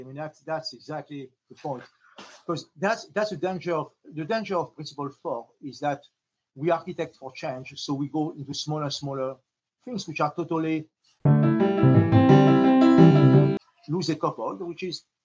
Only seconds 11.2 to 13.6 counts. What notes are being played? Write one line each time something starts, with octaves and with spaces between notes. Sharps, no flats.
D3 A3
E4
G3
E4
C3
A2 E3
A2 C4
D3 G3
E4
C4
E4
E3 G3
D3
E4
C3
D3 G3